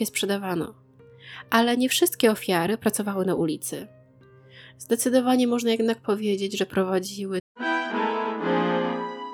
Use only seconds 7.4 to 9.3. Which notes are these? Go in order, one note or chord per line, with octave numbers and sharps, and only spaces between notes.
B3 E4 G5
G#3 A3 B3 E4 A4 A#4
F3 A#3 C4 D4 G#4 C5
B5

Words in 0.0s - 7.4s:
je sprzedawano. Ale nie wszystkie ofiary pracowały na ulicy. Zdecydowanie można jednak powiedzieć, że prowadziły